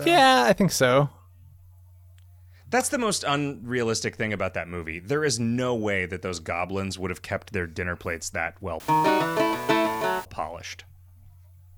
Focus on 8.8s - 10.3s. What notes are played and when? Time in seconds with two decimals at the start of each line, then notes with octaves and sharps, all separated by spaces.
8.88 D#3
9.04 G3 D#4 F#4
9.20 E3
9.37 A3 E4
9.53 B2
9.69 A3 E4 A4
9.85 A2
10.01 F#3 A3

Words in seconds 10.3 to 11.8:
polished.